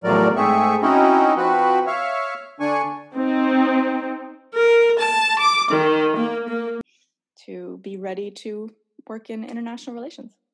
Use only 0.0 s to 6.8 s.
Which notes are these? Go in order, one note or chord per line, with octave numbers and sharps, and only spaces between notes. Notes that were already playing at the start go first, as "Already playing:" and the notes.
E2 A2 F3 F#3 A#4 D5
G#2 A3 C4 G#4 E5 C#6
C4 C#4 D#4 E4 F#4 D#5
F3 C4 F#4 B4
C#5 E5 F5
D3 D4 G#5 C#6
C4 D#4
A#4
A5
D6
D#3
A#3
A#3